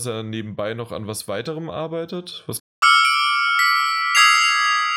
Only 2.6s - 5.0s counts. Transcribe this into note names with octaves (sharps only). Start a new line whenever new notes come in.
D6 E6 F6 C#7
D7
B6
D#6 E6 G#6 B6 C7 F7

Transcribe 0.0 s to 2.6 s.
er nebenbei noch an was weiterem arbeitet? Was